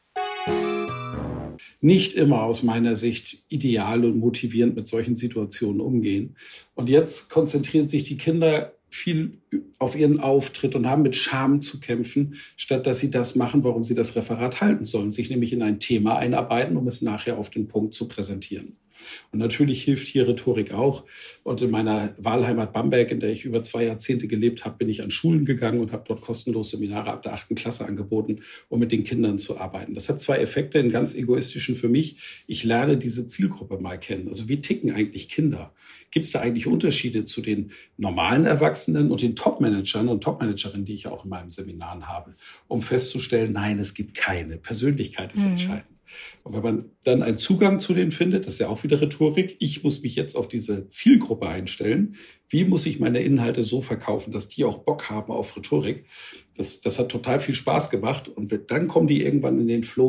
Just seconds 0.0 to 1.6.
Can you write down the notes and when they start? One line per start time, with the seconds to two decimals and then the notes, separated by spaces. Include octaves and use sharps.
0.16 F#4 G#4 F#5
0.47 G#3 F4
0.63 D6 E6
0.88 B2
1.13 A1 D2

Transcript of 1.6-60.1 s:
nicht immer aus meiner Sicht ideal und motivierend mit solchen Situationen umgehen. Und jetzt konzentrieren sich die Kinder viel auf ihren Auftritt und haben mit Scham zu kämpfen, statt dass sie das machen, warum sie das Referat halten sollen, sich nämlich in ein Thema einarbeiten, um es nachher auf den Punkt zu präsentieren. Und natürlich hilft hier Rhetorik auch. Und in meiner Wahlheimat Bamberg, in der ich über zwei Jahrzehnte gelebt habe, bin ich an Schulen gegangen und habe dort kostenlos Seminare ab der achten Klasse angeboten, um mit den Kindern zu arbeiten. Das hat zwei Effekte, einen ganz egoistischen für mich. Ich lerne diese Zielgruppe mal kennen. Also wie ticken eigentlich Kinder? Gibt es da eigentlich Unterschiede zu den normalen Erwachsenen und den Top-Managern und Top-Managerinnen, die ich auch in meinem Seminaren habe, um festzustellen, nein, es gibt keine. Persönlichkeit ist mhm. entscheidend. Und wenn man dann einen Zugang zu denen findet, das ist ja auch wieder Rhetorik, ich muss mich jetzt auf diese Zielgruppe einstellen. Wie muss ich meine Inhalte so verkaufen, dass die auch Bock haben auf Rhetorik? Das, das hat total viel Spaß gemacht. Und dann kommen die irgendwann in den Flow.